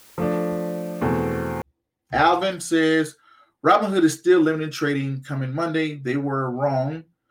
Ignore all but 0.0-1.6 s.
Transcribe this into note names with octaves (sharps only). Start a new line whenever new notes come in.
F3 A3 D4
E2 B2 A3 C4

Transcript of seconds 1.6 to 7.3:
Alvin says Robinhood is still limited trading coming Monday. They were wrong